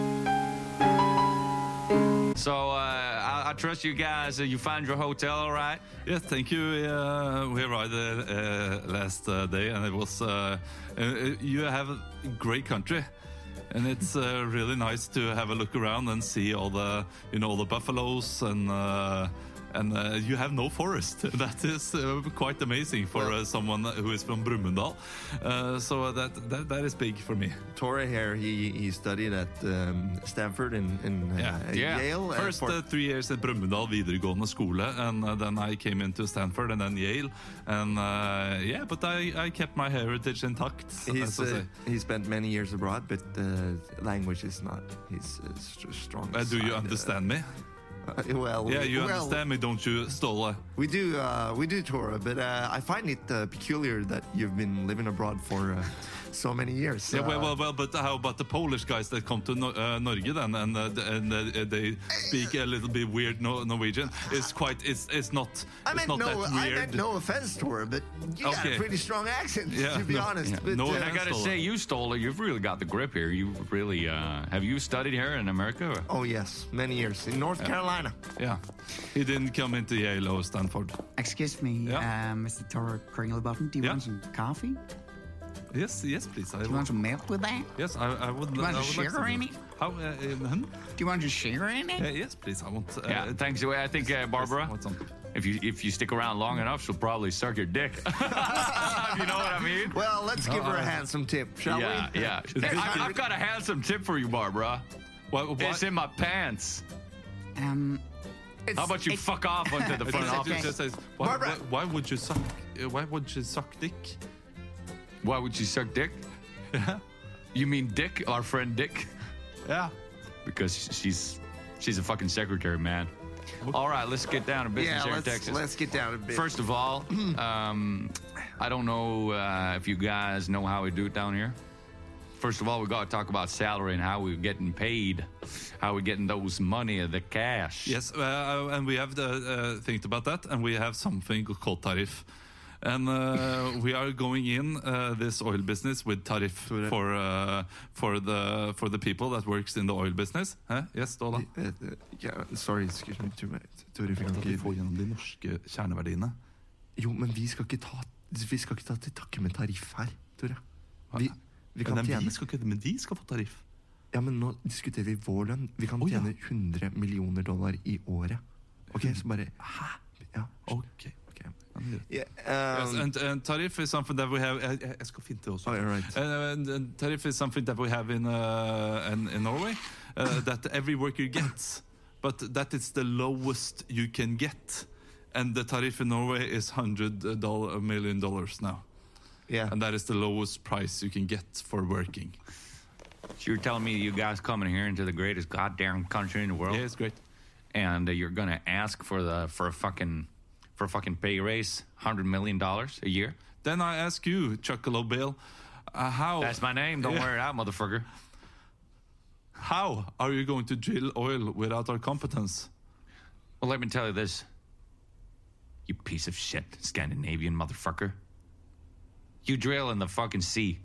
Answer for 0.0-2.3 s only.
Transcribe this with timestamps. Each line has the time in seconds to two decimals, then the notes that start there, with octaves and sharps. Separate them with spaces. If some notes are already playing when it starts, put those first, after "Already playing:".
Already playing: C#3 G#3 G#5
0.26 G5
0.80 C#3 G3 G#5
0.99 B5
1.17 B5
1.90 C#3 G#3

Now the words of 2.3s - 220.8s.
So uh, I, I trust you guys. Uh, you find your hotel, all right? Yes, thank you. Uh, we arrived uh, last uh, day, and it was. Uh, uh, you have a great country, and it's uh, really nice to have a look around and see all the, you know, all the buffaloes and. And uh, you have no forest. That is uh, quite amazing for uh, someone who is from Brumunddal. Uh, so that, that that is big for me. Torre here, he he studied at um, Stanford in, in, uh, Yale. and First for- uh, three years at Brumunddal videregående skole, and then I came into Stanford and then Yale. And yeah, but I, I kept my heritage intact. He's, he spent many years abroad, but language is not his strong. Do you understand me? Well, Yeah, you well, understand me, don't you, Stola? We do, uh, we do, Torah, but uh, I find it uh, peculiar that you've been living abroad for uh, so many years. Yeah, well, Uh, well, well, but how about the Polish guys that come to no uh, Norge then, and uh, and uh, they speak a little bit weird no Norwegian? It's quite, it's it's not, I it's meant not no, that I weird. meant no offense, Torah, but you got a pretty strong accent, Yeah, to be no, honest. yeah. But, No uh, And I gotta say, you stole it. You've really got the grip here. You really uh, have you studied here in America? Oh yes, many years in North Yeah. Carolina. Yeah, he didn't come into Yale or Stanford. Excuse me, uh, Mr. Tor Kringlebottom. Do you want some coffee? Yes, yes, please. I Do you want some milk with that? Yes, I, I would. Do you want I some would like sugar some in it? How? Uh, uh. Do you want some sugar in it? Uh, yes, please. I want. Uh, Yeah, thanks. I think uh, Barbara, if you if you stick around long enough, she'll probably suck your dick. you know what I mean? Well, let's give her a Uh, handsome tip, shall yeah, we? Yeah, I, I've got a handsome tip for you, Barbara. It's in my pants. Um, How about you fuck off onto the front office? just says, why, why, why would you suck? uh, Why would you suck dick? Why would she suck dick? You mean Dick, our friend Dick? Yeah. Because she's she's a fucking secretary, man. All right, let's get down to business Yeah, here in let's- Texas. let's get down to business. First of all, um, I don't know uh, if you guys know how we do it down here. First of all, we got to talk about salary and how we're getting paid, how we're getting those money, the cash. Yes, uh, and we have the uh, think about that, and we have something called tariff. And uh, we are going in uh, this oil business with tariff for uh, for the for the people that works in the oil business. Huh? Yes, Ståle? Yeah, sorry, excuse me. Tore, Tore, vi kan ikke få gjennom de norske kjerneverdiene. Jo, men vi skal ikke ta, vi skal ikke ta til takke med tariff her, Tore. Vi, vi kan men, tjene vi skal ikke, men de skal få tariff. Ja, men nå diskuterer vi vår lønn. Vi kan tjene 100 millioner dollar i året. Ok, så bare Hæ? Ja. Ok. Yeah, yes, um, and, and tariff is something that we have. Jeg, jeg jeg skal finne det også. Oh, yeah, right. Uh, and, and tariff is something that we have in uh, in, in Norway uh, that every worker gets, but that is the lowest you can get, and the tariff in Norway is hundred dollar million dollars now. Yeah, and that is the lowest price you can get for working. So you're telling me you guys coming here into the greatest goddamn country in the world? Yeah, it's great. And uh, you're gonna ask for the for a fucking for a fucking pay raise, hundred million dollars a year? Then I ask you, Chuckalo Bill, uh, how? That's my name. Don't Yeah. worry out, motherfucker. How are you going to drill oil without our competence? Well, let me tell you this. You piece of shit, Scandinavian motherfucker. You drill in the fucking sea.